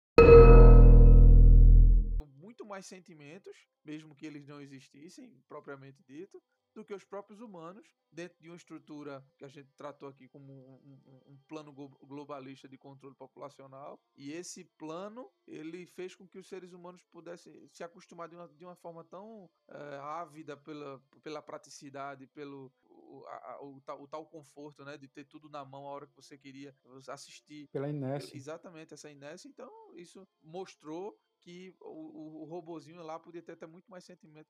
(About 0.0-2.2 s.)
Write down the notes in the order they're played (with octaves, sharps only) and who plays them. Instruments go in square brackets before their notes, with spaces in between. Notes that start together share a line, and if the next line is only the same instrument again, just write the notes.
[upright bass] E1 [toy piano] A#4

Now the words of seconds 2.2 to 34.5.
muito mais sentimentos, mesmo que eles não existissem, propriamente dito, do que os próprios humanos, dentro de uma estrutura que a gente tratou aqui como um, um, um, plano globalista de controle populacional. E esse plano ele fez com que os seres humanos pudessem se acostumar de uma, de uma forma tão é, ávida pela, pela praticidade, pelo o, a, o, tal, o, tal, conforto, né, de ter tudo na mão a hora que você queria assistir. Pela inércia. Exatamente, essa inércia. Então, isso mostrou que o, o, o robozinho lá podia ter, ter muito mais sentimento